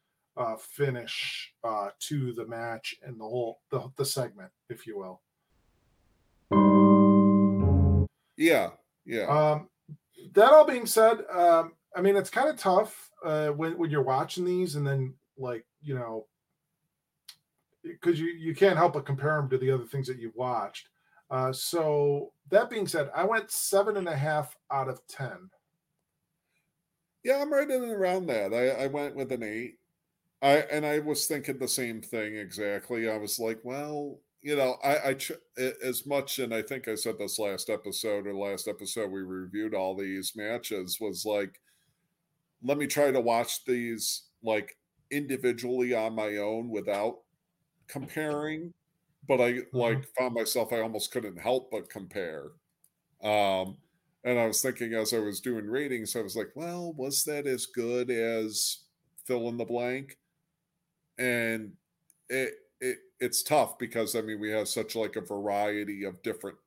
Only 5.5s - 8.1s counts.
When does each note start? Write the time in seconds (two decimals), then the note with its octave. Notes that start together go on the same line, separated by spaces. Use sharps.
6.51 G#2 G3 C6
7.60 F1 C2 C#3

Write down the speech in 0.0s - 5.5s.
uh, finish uh, to the match and the whole the, the segment, if you will.